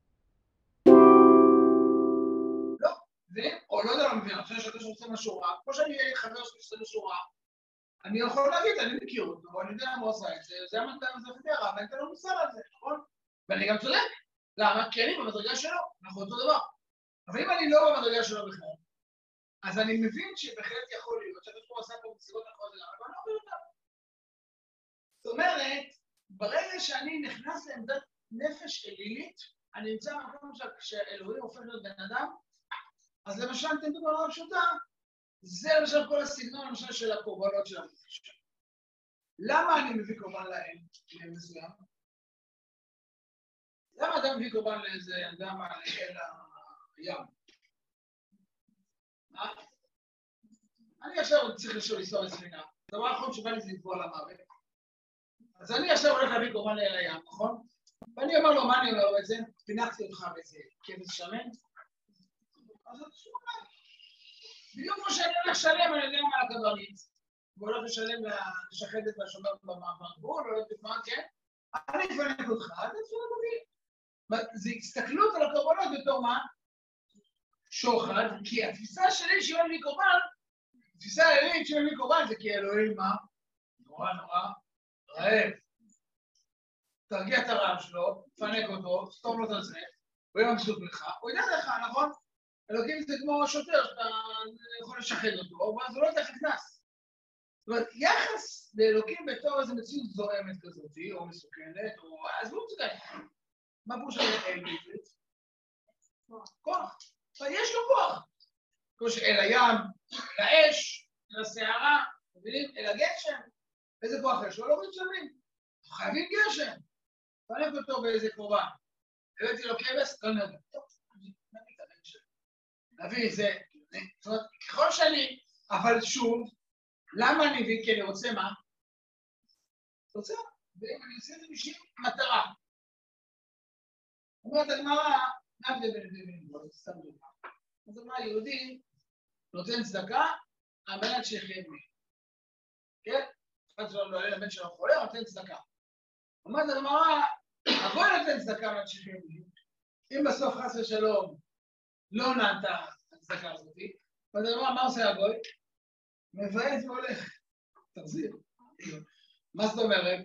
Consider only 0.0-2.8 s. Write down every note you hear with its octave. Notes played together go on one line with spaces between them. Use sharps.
C4 E4 F#4 G4 C5